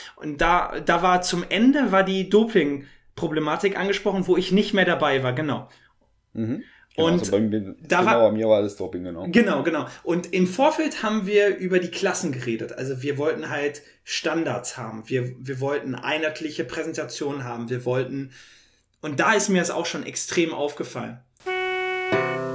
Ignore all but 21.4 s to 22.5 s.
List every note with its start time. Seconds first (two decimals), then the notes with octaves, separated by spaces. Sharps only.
21.46 F#4
22.12 C3 E3 E4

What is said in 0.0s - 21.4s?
Und da, da war zum Ende war die Doping-Problematik angesprochen, wo ich nicht mehr dabei war, genau. Mhm. Genau, und also bei mir, da genau, war- bei mir war das Doping, genau. Genau, genau. Und im Vorfeld haben wir über die Klassen geredet. Also wir wollten halt Standards haben. Wir, wir wollten einheitliche Präsentationen haben. Wir wollten, und da ist mir das auch schon extrem aufgefallen.